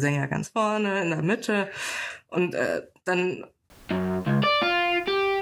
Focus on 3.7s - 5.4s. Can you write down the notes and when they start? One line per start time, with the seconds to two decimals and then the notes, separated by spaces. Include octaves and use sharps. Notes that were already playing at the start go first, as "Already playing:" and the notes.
3.91 F#2
4.27 C#2
4.44 D5
4.63 F4
5.08 G4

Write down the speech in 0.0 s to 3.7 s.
Sänger ganz vorne in der Mitte. Und äh, dann